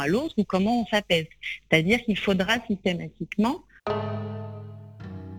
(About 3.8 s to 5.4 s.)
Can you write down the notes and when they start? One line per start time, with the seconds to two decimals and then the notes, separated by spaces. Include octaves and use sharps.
3.87 G#2 D3 G#3 A3
5.00 F#2 D#3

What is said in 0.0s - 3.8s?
à l'autre ou comment on s'apaise. C'est-à-dire qu'il faudra systématiquement,